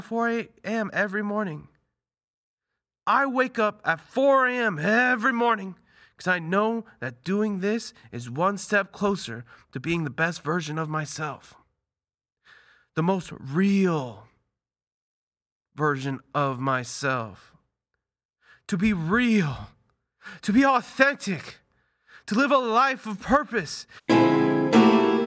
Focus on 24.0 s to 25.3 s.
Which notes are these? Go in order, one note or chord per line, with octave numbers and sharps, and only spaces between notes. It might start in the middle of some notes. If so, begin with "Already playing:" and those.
D3 F3 G#3 C4 E4
A3 A#3 D#4 E4 F#4 G4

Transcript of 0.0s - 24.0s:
4 a.m. every morning. I wake up at 4 a.m. every morning because I know that doing this is one step closer to being the best version of myself the most real version of myself. To be real, to be authentic, to live a life of purpose